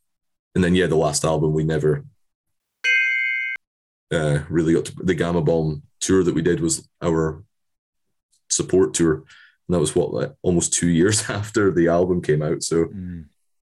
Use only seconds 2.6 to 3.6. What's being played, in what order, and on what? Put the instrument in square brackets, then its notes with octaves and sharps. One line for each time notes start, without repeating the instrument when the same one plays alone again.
[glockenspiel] G6 C7 C#7 D#7 F#7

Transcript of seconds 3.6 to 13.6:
uh, really got to. The Gama Bomb tour that we did was our support tour. And that was what, like almost two years after the album came out. So, Mm.